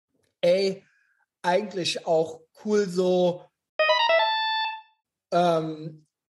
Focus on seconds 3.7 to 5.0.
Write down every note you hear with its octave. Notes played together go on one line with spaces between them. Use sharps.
D#5
B5
A#5
E5
A5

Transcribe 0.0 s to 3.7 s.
ey, eigentlich auch cool so,